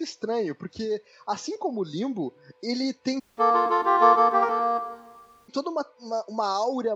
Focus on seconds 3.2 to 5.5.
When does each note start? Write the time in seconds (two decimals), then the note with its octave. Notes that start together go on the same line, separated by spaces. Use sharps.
3.39 A#3 A4
3.54 F4 A4
3.70 F4 A4
3.85 F4 G4
4.01 A#3 A4
4.16 A#3 A4
4.32 A#3 G4
4.41 A#4
4.48 A#3 A4